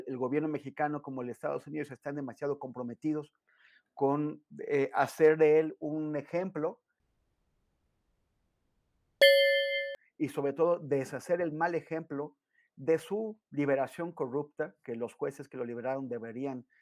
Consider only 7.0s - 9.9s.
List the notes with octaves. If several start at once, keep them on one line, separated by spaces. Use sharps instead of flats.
C#5 A6 C7 G7